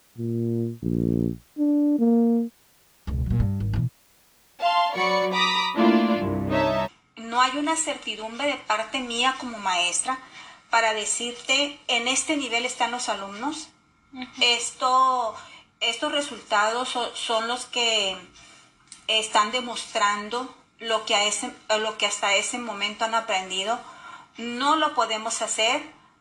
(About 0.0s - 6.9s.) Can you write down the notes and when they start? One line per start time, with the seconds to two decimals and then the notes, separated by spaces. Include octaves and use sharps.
0.18 A#2
0.82 A#1
1.58 D4
1.99 A#3
3.07 E1 C#2
3.26 A#2 F#3
3.40 G2
3.60 G#1
3.73 B2 E3
4.60 F5 A5 C6
4.95 F#3 F#4 D5 B5 C#6 C#7
5.33 A#5 B5 D6 D#6 B6
5.76 A3 A#3 D4 E4 F4 D5
6.19 C2 G2
6.50 D#4 C#5 E5 A5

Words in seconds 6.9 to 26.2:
no hay una certidumbre de parte mía como maestra para decirte en este nivel están los alumnos. Esto, estos resultados son los que están demostrando lo que, a ese, lo que hasta ese momento han aprendido. No lo podemos hacer